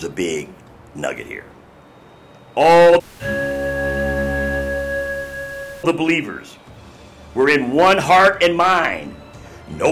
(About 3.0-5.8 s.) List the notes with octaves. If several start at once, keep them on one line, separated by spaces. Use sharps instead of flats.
C#2 C#5